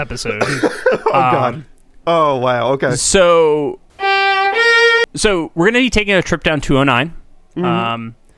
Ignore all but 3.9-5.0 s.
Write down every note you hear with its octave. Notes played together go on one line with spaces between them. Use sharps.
G4
A#4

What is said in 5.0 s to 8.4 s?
so we're gonna be taking a trip down 209, Mm-hmm. um,